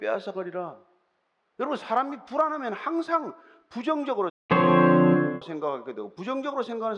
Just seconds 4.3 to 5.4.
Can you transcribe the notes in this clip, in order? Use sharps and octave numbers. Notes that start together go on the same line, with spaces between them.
D3 F3 C4 C5 C#5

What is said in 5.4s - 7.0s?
생각하게 되고, 부정적으로 생각하는